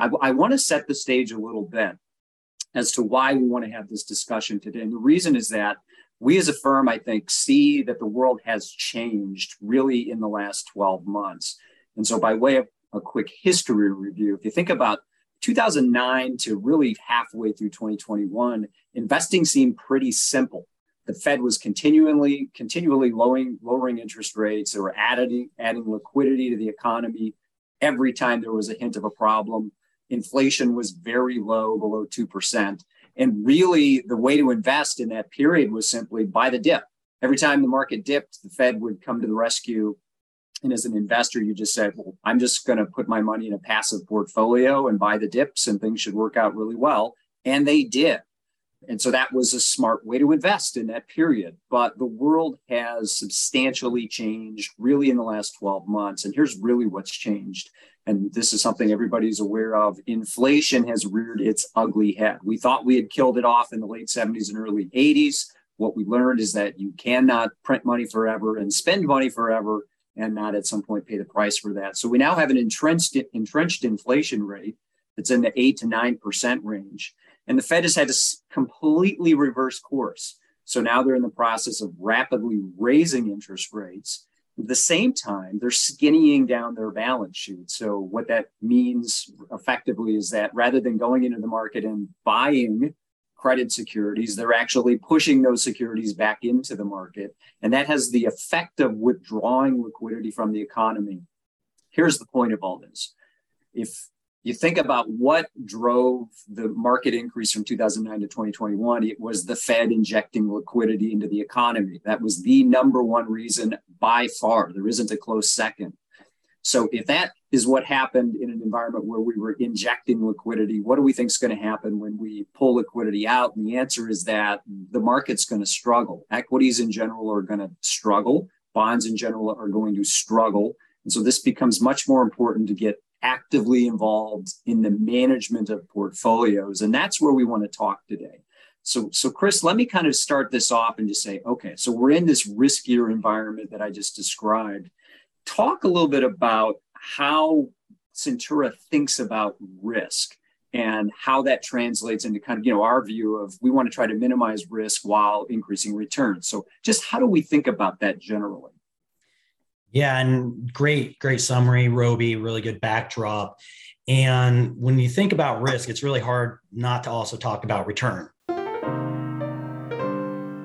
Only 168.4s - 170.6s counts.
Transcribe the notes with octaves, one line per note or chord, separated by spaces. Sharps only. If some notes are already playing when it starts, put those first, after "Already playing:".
F4
G4
A4
A#4
C3 D#3 A#3 D#4 C5
D5
A#4
D3 G3 D4 C5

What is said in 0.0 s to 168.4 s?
I, I want to set the stage a little bit as to why we want to have this discussion today, and the reason is that we as a firm, I think, see that the world has changed really in the last 12 months. And so, by way of a quick history review. If you think about 2009 to really halfway through 2021, investing seemed pretty simple. The Fed was continually, continually lowering, lowering interest rates. They were adding, adding liquidity to the economy every time there was a hint of a problem. Inflation was very low, below 2%. And really, the way to invest in that period was simply buy the dip. Every time the market dipped, the Fed would come to the rescue and as an investor, you just said, well, I'm just going to put my money in a passive portfolio and buy the dips and things should work out really well. And they did. And so that was a smart way to invest in that period. But the world has substantially changed really in the last 12 months. And here's really what's changed. And this is something everybody's aware of. Inflation has reared its ugly head. We thought we had killed it off in the late 70s and early 80s. What we learned is that you cannot print money forever and spend money forever and not at some point pay the price for that. So we now have an entrenched entrenched inflation rate that's in the eight to nine percent range, and the Fed has had to completely reverse course. So now they're in the process of rapidly raising interest rates. At the same time, they're skinnying down their balance sheet. So what that means effectively is that rather than going into the market and buying credit securities, they're actually pushing those securities back into the market. And that has the effect of withdrawing liquidity from the economy. here's the point of all this. If you think about what drove the market increase from 2009 to 2021, it was the Fed injecting liquidity into the economy. That was the number one reason by far. There isn't a close second. So if that is what happened in an environment where we were injecting liquidity, what do we think is going to happen when we pull liquidity out? And the answer is that the market's going to struggle. Equities in general are going to struggle. Bonds in general are going to struggle. And so this becomes much more important to get actively involved in the management of portfolios. And that's where we want to talk today. So, so Chris, let me kind of start this off and just say, okay, so we're in this riskier environment that I just described talk a little bit about how Centura thinks about risk and how that translates into kind of you know our view of we want to try to minimize risk while increasing returns. So just how do we think about that generally? Yeah, and great, great summary, Roby. Really good backdrop. And when you think about risk, it's really hard not to also talk about return